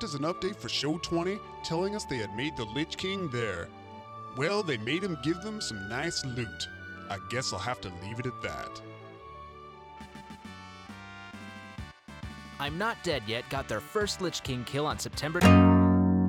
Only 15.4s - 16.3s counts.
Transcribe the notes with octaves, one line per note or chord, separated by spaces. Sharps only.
F#2 A#3 D#4